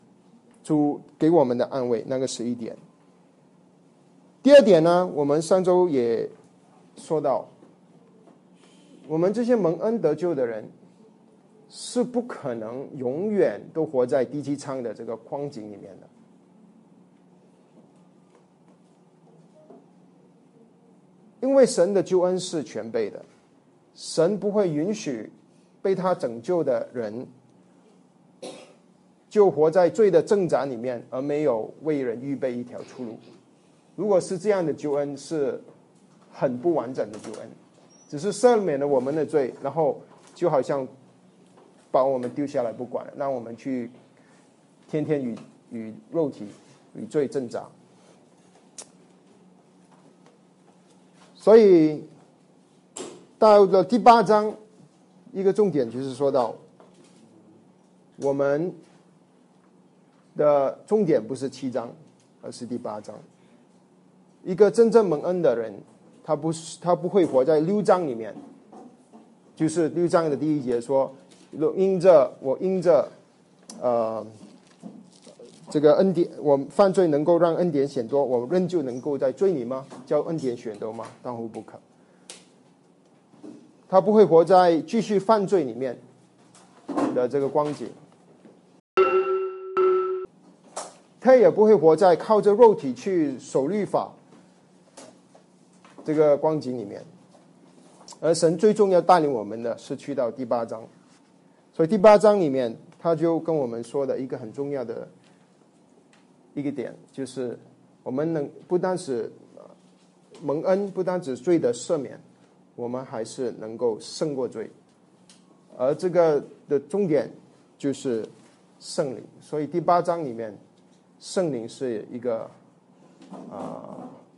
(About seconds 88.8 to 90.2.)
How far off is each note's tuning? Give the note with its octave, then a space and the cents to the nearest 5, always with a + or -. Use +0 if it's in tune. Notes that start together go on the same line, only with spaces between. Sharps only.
F#4 +35
F#4 +20